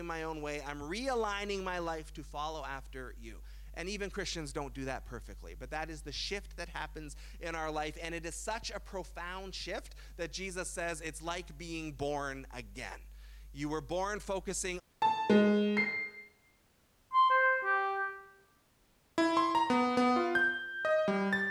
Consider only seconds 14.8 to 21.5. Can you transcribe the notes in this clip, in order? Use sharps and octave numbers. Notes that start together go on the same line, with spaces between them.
A5
G#3
C7
C6
C5
G4
E4
C6
A#5
B3
B3
F4
G6
D#5
G3
A6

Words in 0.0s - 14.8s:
my own way i'm realigning my life to follow after you and even Christians don't do that perfectly. But that is the shift that happens in our life. And it is such a profound shift that Jesus says it's like being born again. You were born focusing